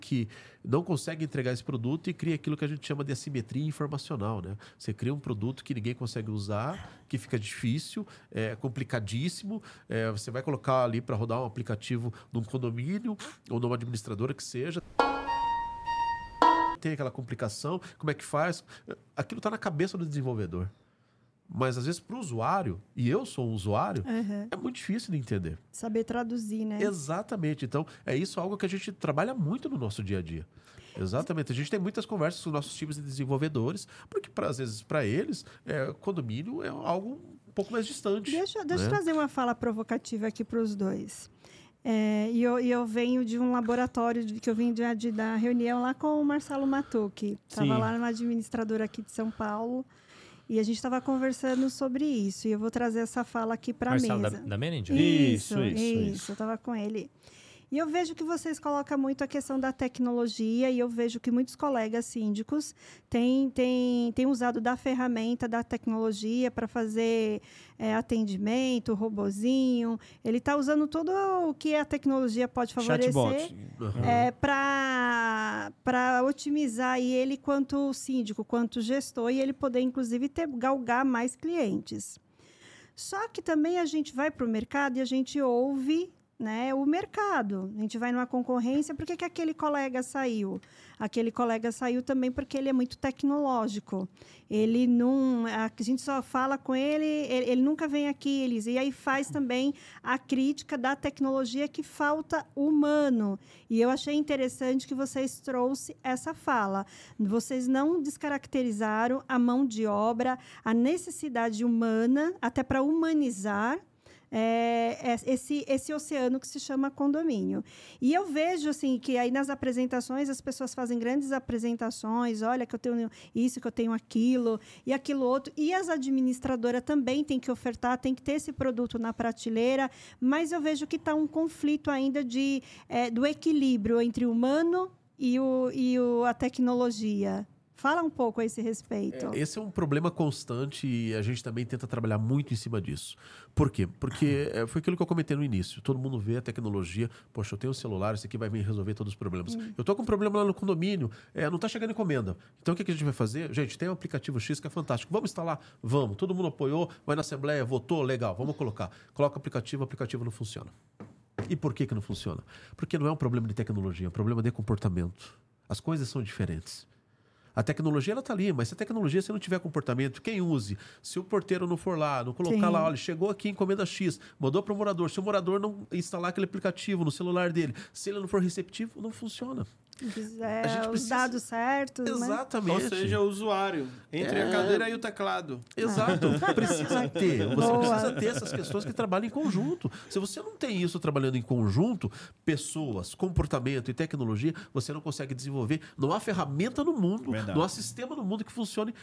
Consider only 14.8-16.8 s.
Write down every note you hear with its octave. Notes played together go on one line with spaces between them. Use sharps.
C#4 G#5
A#5
A#5
E4 A#5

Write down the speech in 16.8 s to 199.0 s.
tem aquela complicação. Como é que faz? Aquilo está na cabeça do desenvolvedor. Mas às vezes para o usuário, e eu sou um usuário, Uhum. é muito difícil de entender. Saber traduzir, né? Exatamente. Então, é isso algo que a gente trabalha muito no nosso dia a dia. Exatamente. A gente tem muitas conversas com nossos times de desenvolvedores, porque pra, às vezes para eles, é, condomínio é algo um pouco mais distante. Deixa, deixa eu né? trazer uma fala provocativa aqui para os dois. É, e, eu, e eu venho de um laboratório de- que eu vim de, de- da reunião lá com o Marcelo Matucci. Estava lá numa administradora aqui de São Paulo. E a gente estava conversando sobre isso. E eu vou trazer essa fala aqui para a Marcelo da, mesa. da Manager? Isso, Isso, isso, isso, isso. Eu estava com ele. E eu vejo que vocês colocam muito a questão da tecnologia e eu vejo que muitos colegas síndicos têm, têm, têm usado da ferramenta da tecnologia para fazer é, atendimento, robozinho. Ele está usando tudo o que a tecnologia pode favorecer Chatbot. é, para otimizar aí ele quanto síndico, quanto gestor, e ele poder, inclusive, ter, galgar mais clientes. Só que também a gente vai para o mercado e a gente ouve né, o mercado. A gente vai numa concorrência, por que, que aquele colega saiu? Aquele colega saiu também porque ele é muito tecnológico. Ele não. A gente só fala com ele, ele, ele nunca vem aqui, eles. E aí faz também a crítica da tecnologia que falta humano. E eu achei interessante que vocês trouxeram essa fala. Vocês não descaracterizaram a mão de obra, a necessidade humana, até para humanizar é, é esse, esse oceano que se chama condomínio. E eu vejo assim que aí nas apresentações as pessoas fazem grandes apresentações, olha que eu tenho isso, que eu tenho aquilo e aquilo outro. E as administradoras também têm que ofertar, tem que ter esse produto na prateleira, mas eu vejo que está um conflito ainda de, é, do equilíbrio entre o humano e, o, e o, a tecnologia. Fala um pouco a esse respeito. É, esse é um problema constante e a gente também tenta trabalhar muito em cima disso. Por quê? Porque é, foi aquilo que eu comentei no início. Todo mundo vê a tecnologia, poxa, eu tenho um celular, isso aqui vai me resolver todos os problemas. Hum. Eu tô com um problema lá no condomínio, é, não tá chegando encomenda. Então o que, que a gente vai fazer? Gente, tem um aplicativo X que é fantástico. Vamos instalar? Vamos. Todo mundo apoiou, vai na Assembleia, votou, legal, vamos colocar. Coloca o aplicativo, o aplicativo não funciona. E por que, que não funciona? Porque não é um problema de tecnologia, é um problema de comportamento. As coisas são diferentes. A tecnologia ela está ali, mas se a tecnologia se não tiver comportamento, quem use? Se o porteiro não for lá, não colocar Sim. lá, olha, chegou aqui encomenda X, mandou para o morador. Se o morador não instalar aquele aplicativo no celular dele, se ele não for receptivo, não funciona. É, os precisa... dados certos. Né? Exatamente. Ou seja, o usuário. Entre é... a cadeira e o teclado. Exato. precisa ter. Você Boa. precisa ter essas questões que trabalham em conjunto. Se você não tem isso trabalhando em conjunto, pessoas, comportamento e tecnologia, você não consegue desenvolver. Não há ferramenta no mundo, Verdade. não há sistema no mundo que funcione